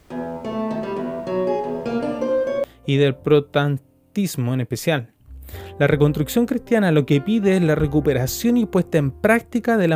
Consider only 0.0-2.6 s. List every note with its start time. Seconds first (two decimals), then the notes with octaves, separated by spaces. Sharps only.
0.10 E2
0.44 A3
0.71 D#3
0.83 G3
0.96 E2
1.27 F#3
1.47 G#4
1.64 E2
1.86 A#3
2.02 D4
2.21 C5
2.47 C#5